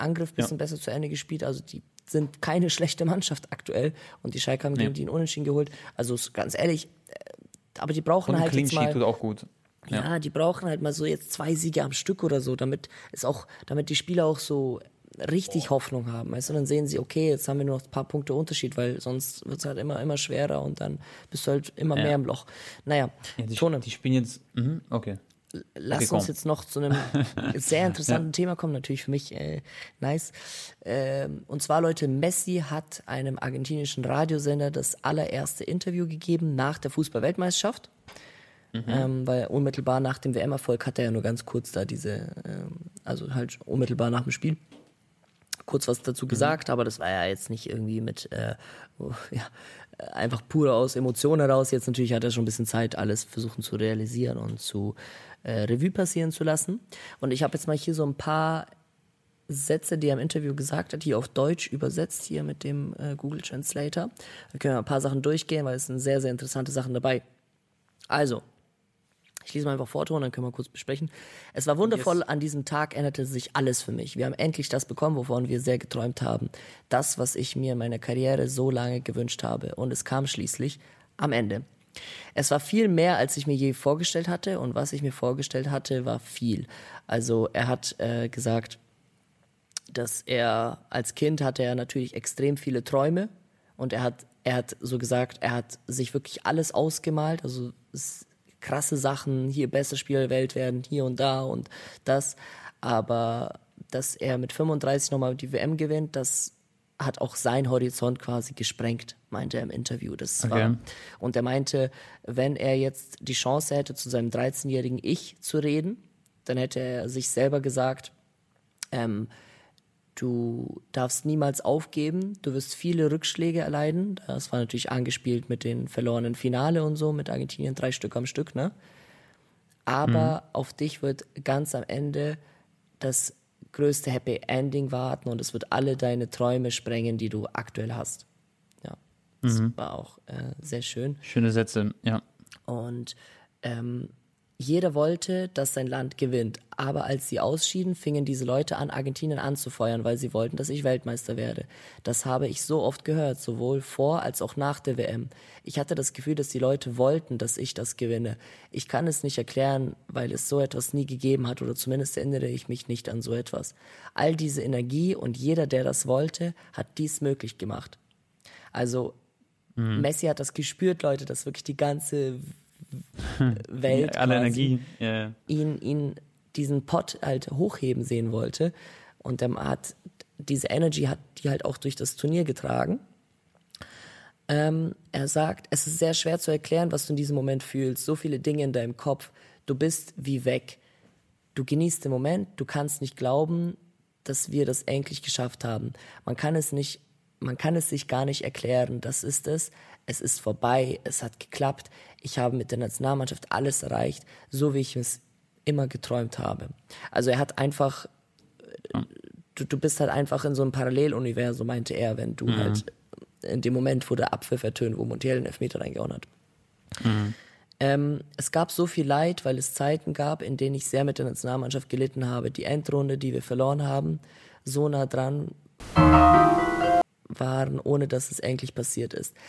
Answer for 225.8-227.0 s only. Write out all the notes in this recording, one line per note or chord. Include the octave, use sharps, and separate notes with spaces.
D#2 E5 C6 C#7
E5 F5 A#5 C6 C#6 D#6
G#3 E4 F4 G4
B4
C5 F5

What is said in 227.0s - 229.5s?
waren, ohne dass es eigentlich passiert ist.